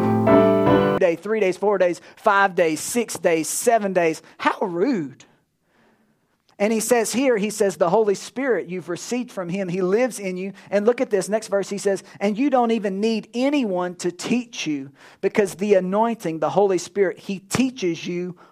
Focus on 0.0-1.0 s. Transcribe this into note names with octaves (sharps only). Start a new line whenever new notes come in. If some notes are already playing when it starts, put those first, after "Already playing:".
Already playing: A2 F3 C4 G4
G3 D4 A4 E5
D3 G3 D4 F4 B4